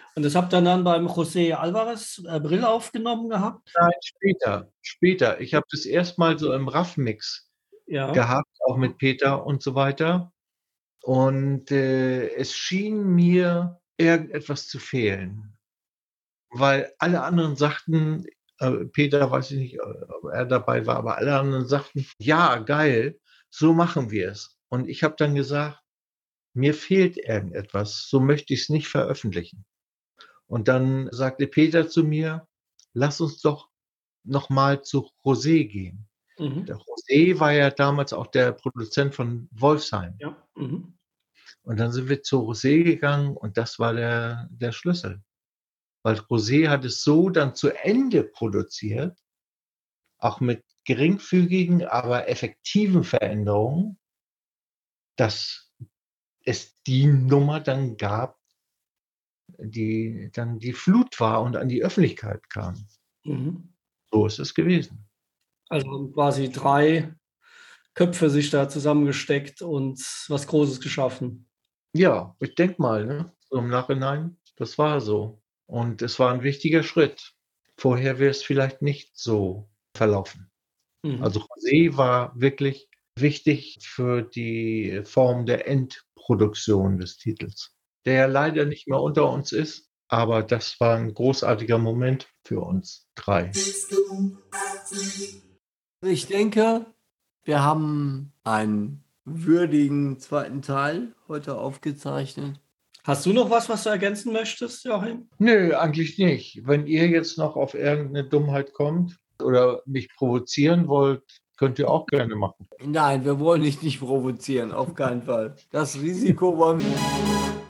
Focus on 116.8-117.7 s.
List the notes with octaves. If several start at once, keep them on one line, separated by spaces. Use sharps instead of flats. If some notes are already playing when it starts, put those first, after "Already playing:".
Already playing: D#2 C#3 G#3
G#5 B5
G#5 B5